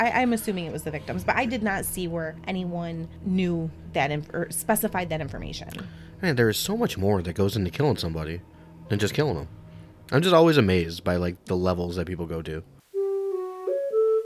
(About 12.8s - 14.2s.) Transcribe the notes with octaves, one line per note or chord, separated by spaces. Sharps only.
G4
F#4
C#5
A4